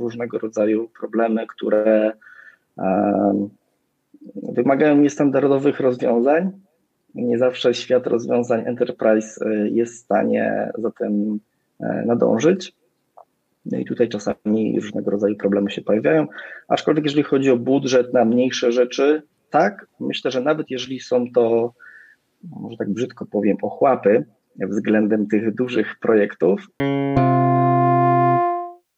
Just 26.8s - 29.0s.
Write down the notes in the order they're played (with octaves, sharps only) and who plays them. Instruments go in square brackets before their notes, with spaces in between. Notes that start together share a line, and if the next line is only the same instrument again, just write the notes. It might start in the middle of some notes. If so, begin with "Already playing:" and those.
Already playing: [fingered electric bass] C#3
[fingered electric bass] C3 [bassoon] F4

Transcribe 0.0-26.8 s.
różnego rodzaju problemy, które Wymagają niestandardowych rozwiązań. Nie zawsze świat rozwiązań enterprise e, jest w stanie za tym e, nadążyć. No i tutaj czasami różnego rodzaju problemy się pojawiają. Aczkolwiek, jeżeli chodzi o budżet na mniejsze rzeczy, tak, myślę, że nawet jeżeli są to, może tak brzydko powiem, ochłapy względem tych dużych projektów,